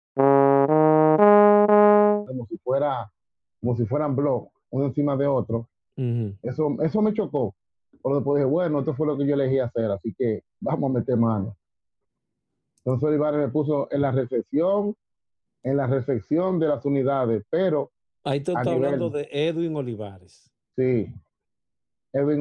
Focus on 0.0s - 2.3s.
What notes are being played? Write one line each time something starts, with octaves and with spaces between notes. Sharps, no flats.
C#3
D#3
G#3
G#3